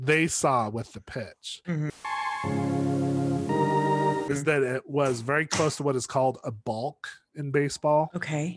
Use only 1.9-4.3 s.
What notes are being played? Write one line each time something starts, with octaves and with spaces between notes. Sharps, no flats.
G#5 A5 C6 C#6
G#2 C#3 F3
D3 G3 D#4 A#4 A#5